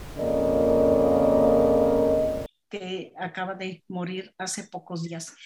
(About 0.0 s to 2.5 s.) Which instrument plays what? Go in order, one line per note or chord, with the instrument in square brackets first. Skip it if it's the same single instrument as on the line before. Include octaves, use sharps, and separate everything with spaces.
[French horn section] F2 C#3 A#3 A#4 D5 D#5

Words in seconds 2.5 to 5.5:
que acaba de morir hace pocos días.